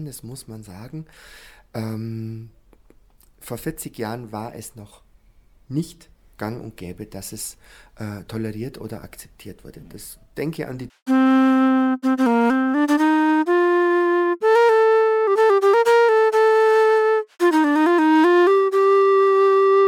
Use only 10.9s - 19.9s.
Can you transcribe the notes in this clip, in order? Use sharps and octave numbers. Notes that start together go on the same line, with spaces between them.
C4
C4
C4
A#3
C4
D4
D4
D#4
F4
A4
A#4
A4
G4
A4
G4
G4
A#4
A#4
A4
A4
F4
D#4
D4
D#4
F4
D#4
F4
G4
G4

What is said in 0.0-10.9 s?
das muss man sagen. Ähm, vor 40 Jahren war es noch nicht gang und gäbe, dass es äh, toleriert oder akzeptiert wurde. Das denke an die